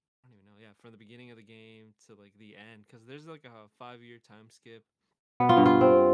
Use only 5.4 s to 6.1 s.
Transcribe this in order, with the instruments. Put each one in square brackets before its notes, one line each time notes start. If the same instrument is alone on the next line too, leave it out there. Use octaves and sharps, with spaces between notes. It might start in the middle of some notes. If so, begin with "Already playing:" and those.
Already playing: [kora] B2 B3
F4
G2
F4
C4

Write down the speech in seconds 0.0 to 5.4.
i don't even know yeah from the beginning of the game to like the end because there's like a five year time skip